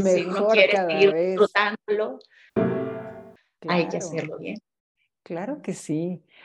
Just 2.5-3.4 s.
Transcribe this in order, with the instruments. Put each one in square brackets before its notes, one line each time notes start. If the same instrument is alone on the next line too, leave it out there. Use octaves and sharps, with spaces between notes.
[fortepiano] A2 C3 F#3 A3 A#3 G4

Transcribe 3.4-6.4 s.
hay que hacerlo bien. Claro que sí.